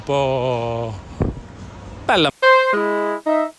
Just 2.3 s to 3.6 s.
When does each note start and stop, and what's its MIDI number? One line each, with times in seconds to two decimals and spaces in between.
2.43 2.71 72
2.73 3.16 56
2.73 3.16 64
3.27 3.45 63
3.27 3.45 76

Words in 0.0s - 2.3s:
po' bella